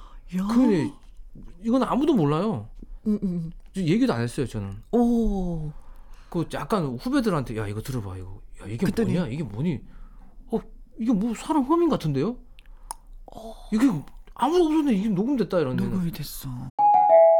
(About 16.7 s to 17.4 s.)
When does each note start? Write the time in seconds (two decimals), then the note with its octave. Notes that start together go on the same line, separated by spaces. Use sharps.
16.79 G#5
16.94 F#5
17.09 E5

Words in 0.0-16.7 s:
야. 근데 이건 아무도 몰라요. 음, 음. 얘기도 안 했어요 저는. 오. 그 약간 후배들한테 야 이거 들어봐 이거 야 이게 그랬더니- 뭐냐 이게 뭐니? 어 이게 뭐 사람 허밍 같은데요? 이게 아무도 없었는데 이게 녹음됐다 이러는데 녹음이 됐어.